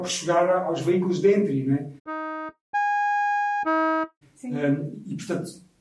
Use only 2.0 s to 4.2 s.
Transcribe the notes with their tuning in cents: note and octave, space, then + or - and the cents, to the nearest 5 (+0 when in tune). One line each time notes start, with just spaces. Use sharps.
D#4 +10
G#5 -20
D#4 +45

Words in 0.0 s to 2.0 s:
por chegar aos veículos de entry, não é?